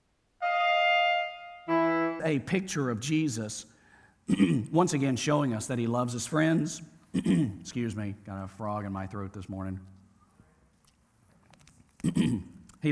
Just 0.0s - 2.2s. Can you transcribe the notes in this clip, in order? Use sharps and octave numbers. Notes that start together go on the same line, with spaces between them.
D#5 F5
E3 E4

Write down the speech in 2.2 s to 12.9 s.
a picture of Jesus, once again showing us that he loves his friends. Excuse me, got a frog in my throat this morning. he